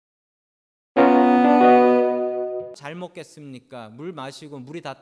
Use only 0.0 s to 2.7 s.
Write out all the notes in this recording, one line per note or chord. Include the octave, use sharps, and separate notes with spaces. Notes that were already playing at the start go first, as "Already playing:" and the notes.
B3 C#4 F4 A#5
D4
F#4 B4 D#5